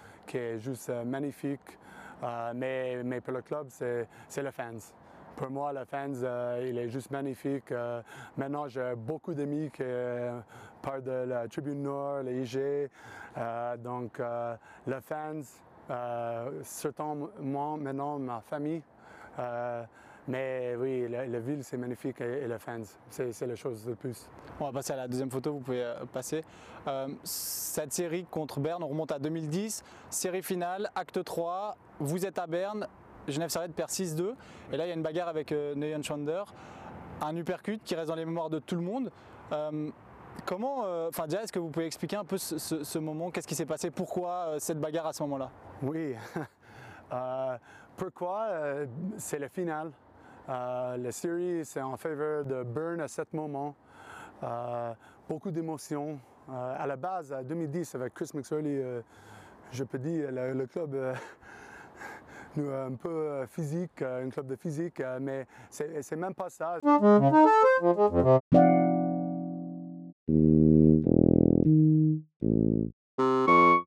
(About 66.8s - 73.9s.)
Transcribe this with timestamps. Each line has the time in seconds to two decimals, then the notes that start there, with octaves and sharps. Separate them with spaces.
66.85 D4
67.01 G#3
67.18 C#3
67.31 D#4
67.45 A4
67.64 C5
67.81 F3
67.96 G#3
68.09 F2
68.22 C3
68.52 F3 C4 D#4 D5 F5 F#5
70.28 D#2
71.05 E1
71.65 D#3
72.42 A1
73.18 C3
73.47 F2 C#6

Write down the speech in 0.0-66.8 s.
qui est juste euh, magnifique. Euh, mais, pour le club, c'est c'est le fans. Pour moi, le fans, euh, il est juste magnifique. Maintenant, j'ai beaucoup d'amis qui partent de la Tribune Nord, les IG. Donc, le fans, moi, maintenant, ma famille. Mais oui, la, la ville, c'est magnifique et, et le fans, c'est la chose de plus. On va passer à la deuxième photo, vous pouvez euh, passer. Euh, cette série contre Berne, on remonte à 2010, série finale, acte 3, vous êtes à Berne, Genève Servette perd 6-2, et là il y a une bagarre avec euh, Neuan un uppercut qui reste dans les mémoires de tout le monde. Euh, comment, euh, enfin déjà, est-ce que vous pouvez expliquer un peu ce, ce- ce moment, qu'est-ce qui s'est passé, pourquoi euh, cette bagarre à ce moment-là? Oui. Euh, pourquoi c'est le final? Euh, la série, c'est en faveur de Burn à ce moment. Euh, beaucoup d'émotions. Euh, à la base, en 2010, avec Chris McSorley, je peux dire, le, club euh, un peu euh, physique, euh, un club de physique, mais c'est même pas ça,